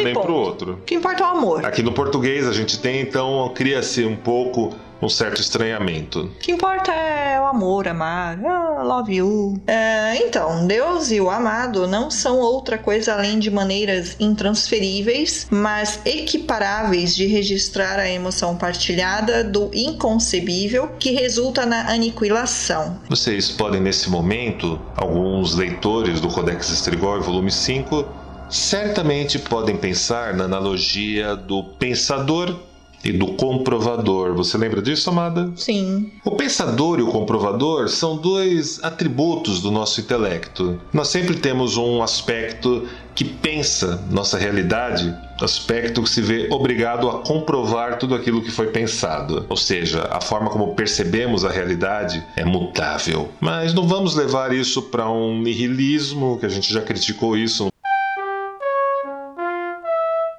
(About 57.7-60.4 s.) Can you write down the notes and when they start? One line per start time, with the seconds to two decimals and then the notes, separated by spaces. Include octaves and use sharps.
57.85 G5
58.17 G4
58.61 C#5
59.04 C#4
59.38 F4
59.84 E5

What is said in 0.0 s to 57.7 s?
nem para o outro. O que importa é o amor. Aqui no português a gente tem então cria-se um pouco um certo estranhamento. O que importa é o amor, amar. Ah, love you. É, então, Deus e o amado não são outra coisa além de maneiras intransferíveis, mas equiparáveis de registrar a emoção partilhada do inconcebível que resulta na aniquilação. Vocês podem, nesse momento, alguns leitores do Codex Strigoi, volume 5, certamente podem pensar na analogia do pensador e do comprovador. Você lembra disso, amada? Sim. O pensador e o comprovador são dois atributos do nosso intelecto. Nós sempre temos um aspecto que pensa nossa realidade aspecto que se vê obrigado a comprovar tudo aquilo que foi pensado. Ou seja, a forma como percebemos a realidade é mutável. Mas não vamos levar isso para um nihilismo, que a gente já criticou isso no